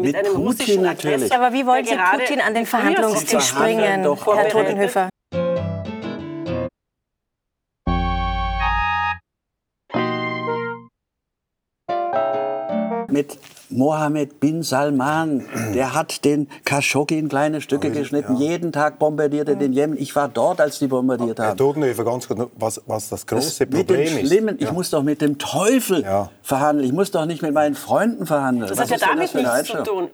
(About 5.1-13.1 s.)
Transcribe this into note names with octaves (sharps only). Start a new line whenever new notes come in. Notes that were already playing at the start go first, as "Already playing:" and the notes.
A#2 F3 C#4 C5 C#5
G2 E3 E5
A2 A3 A4
B2 D#3 G#3 D4 E4 A#4
D3 E4
F2 B2 F3 C#4 D#4
G#1 F2 C#5 G5 C#6
G#5 A#5 D#6
B2 F3 A#3 D#4 F#4 G4 C6
A#4
G3 F4 D5 E5
C#3 D#4 F4 G#4 E5 G5
B3 D#4 G#4
F#3 A3 D4
A#3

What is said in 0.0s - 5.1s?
Mit, mit einem Putin russischen natürlich. Aber wie wollen Sie Putin an den Verhandlungstisch bringen, Herr Totenhöfer?